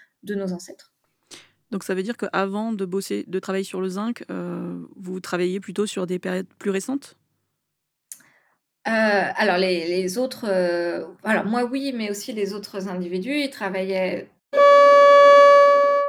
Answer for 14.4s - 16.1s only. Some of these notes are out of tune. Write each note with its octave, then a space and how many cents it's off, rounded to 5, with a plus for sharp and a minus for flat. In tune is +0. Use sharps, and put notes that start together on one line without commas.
C#5 +45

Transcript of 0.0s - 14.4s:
de nos ancêtres. Donc, ça veut dire qu'avant de bosser, de travailler sur le zinc, euh, vous travailliez plutôt sur des périodes plus récentes? Euh, alors les, autres, euh, alors moi oui, mais aussi les autres individus, ils travaillaient